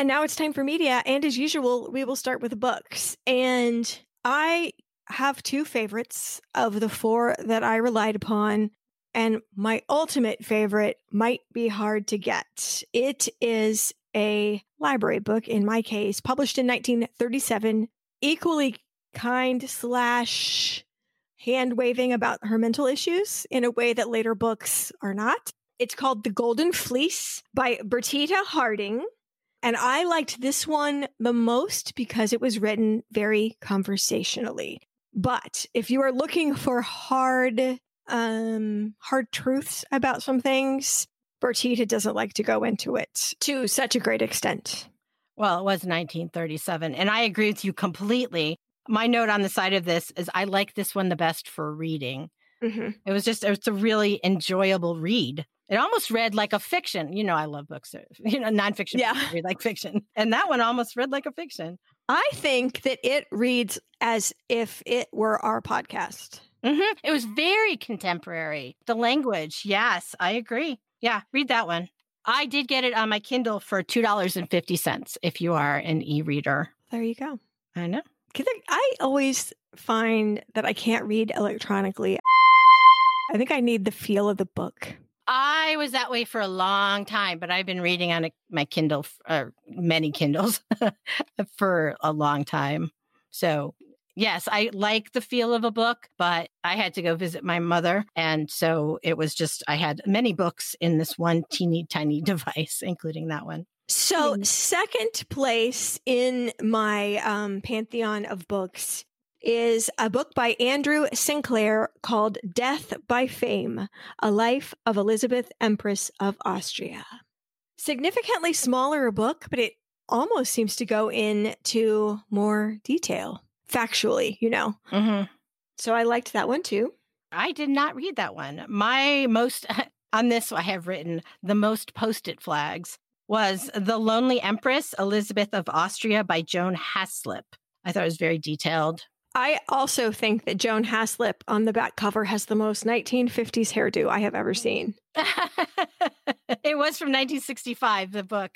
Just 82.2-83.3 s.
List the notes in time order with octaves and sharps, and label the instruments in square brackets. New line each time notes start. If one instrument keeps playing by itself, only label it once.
[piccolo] C6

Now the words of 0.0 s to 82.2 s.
And now it's time for media. And as usual, we will start with books. And I have two favorites of the four that I relied upon. And my ultimate favorite might be hard to get. It is a library book, in my case, published in 1937, equally kind slash hand waving about her mental issues in a way that later books are not. It's called The Golden Fleece by Bertita Harding. And I liked this one the most because it was written very conversationally. But if you are looking for hard, um, hard truths about some things, Bertita doesn't like to go into it to such a great extent. Well, it was 1937. And I agree with you completely. My note on the side of this is I like this one the best for reading. Mm-hmm. It was just, it's a really enjoyable read. It almost read like a fiction. You know, I love books, you know, nonfiction. Yeah. Read like fiction. And that one almost read like a fiction. I think that it reads as if it were our podcast. Mm-hmm. It was very contemporary. The language. Yes, I agree. Yeah, read that one. I did get it on my Kindle for $2.50 if you are an e reader. There you go. I know. Because I always find that I can't read electronically.